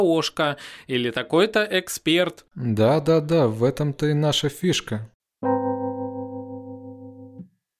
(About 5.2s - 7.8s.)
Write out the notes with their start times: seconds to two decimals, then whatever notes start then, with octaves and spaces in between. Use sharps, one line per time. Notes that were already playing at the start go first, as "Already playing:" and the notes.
5.42 G#2 C4 B4 C5 G5 A#5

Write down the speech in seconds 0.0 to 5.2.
ОШКа или такой-то эксперт. Да, да, да, в этом-то и наша фишка.